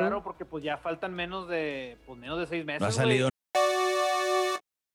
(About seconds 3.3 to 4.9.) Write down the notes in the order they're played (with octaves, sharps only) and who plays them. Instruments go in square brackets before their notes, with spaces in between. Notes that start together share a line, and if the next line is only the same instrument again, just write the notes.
[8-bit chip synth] F#4 D5